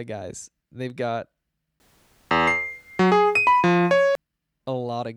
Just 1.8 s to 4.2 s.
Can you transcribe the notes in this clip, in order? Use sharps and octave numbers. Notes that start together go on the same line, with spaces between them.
E2
C7
F#3
G#4
D#7
B5
F3
C#5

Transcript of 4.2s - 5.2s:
a lot of